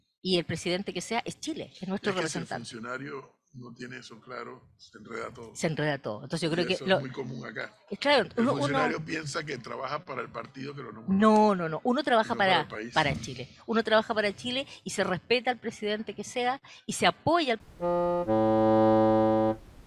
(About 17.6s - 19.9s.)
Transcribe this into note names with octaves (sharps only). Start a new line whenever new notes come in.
F3
A2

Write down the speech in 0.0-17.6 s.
y el presidente que sea es Chile, es nuestro Es que representante. funcionario no tiene eso claro, se enreda todo. Se enreda todo. Entonces yo creo Y que... eso lo- es muy común acá. claro, El uno- funcionario piensa que trabaja para el partido que lo nombra. No, no, no. Uno trabaja No para Chile. Uno trabaja para Chile y se respeta al presidente que sea y se apoya al